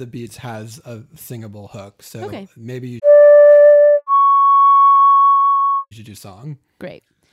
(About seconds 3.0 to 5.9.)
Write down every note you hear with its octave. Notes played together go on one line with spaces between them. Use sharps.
D5
C#6